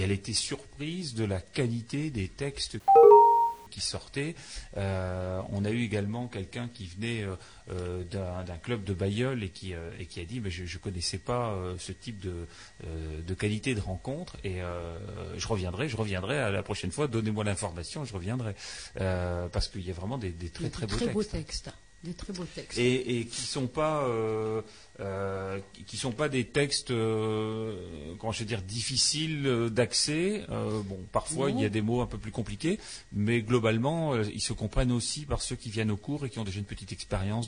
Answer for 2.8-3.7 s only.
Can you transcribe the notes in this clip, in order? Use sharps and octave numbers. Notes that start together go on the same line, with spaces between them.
G5
A#4
G#4
A#5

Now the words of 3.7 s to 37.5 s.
qui sortaient. On a eu également quelqu'un qui venait d'un club de Bayeul et qui a dit je, je connaissais pas ce type de de qualité de rencontre et euh, je reviendrai je reviendrai à la prochaine fois donnez-moi l'information je reviendrai Euh, parce qu'il y a vraiment des, des très des très beaux très beaux textes. des très beaux textes. Et, et qui sont pas euh, euh, qui sont pas des textes euh, comment je vais dire difficiles d'accès. Bon, parfois Non. il y a des mots un peu plus compliqués, mais globalement ils se comprennent aussi par ceux qui viennent au cours et qui ont déjà une petite expérience